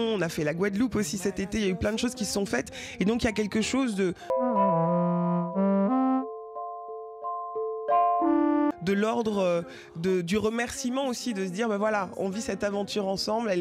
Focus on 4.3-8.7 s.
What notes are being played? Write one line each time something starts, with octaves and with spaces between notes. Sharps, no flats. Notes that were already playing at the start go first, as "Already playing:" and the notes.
Already playing: C5 E5 B5
B3
G3 E5 B5
E3
F3 C5
E5 B5
G3 A4
C4 D5 F5 C6
A4
D5 F5 C6
A4
D5 F5 C6
A4
D5 F5 C6
D4 E4